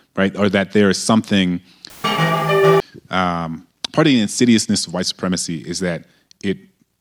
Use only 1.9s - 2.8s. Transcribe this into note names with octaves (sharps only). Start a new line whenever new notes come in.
G3
D#3
G4
D5
D#3